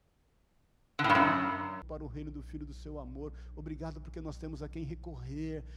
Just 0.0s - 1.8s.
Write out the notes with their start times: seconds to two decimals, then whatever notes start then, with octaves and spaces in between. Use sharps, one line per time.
0.99 D3
1.04 A2
1.10 G2
1.15 F#2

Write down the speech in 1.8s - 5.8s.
para o reino do Filho do seu amor. Obrigado porque nós temos a quem recorrer.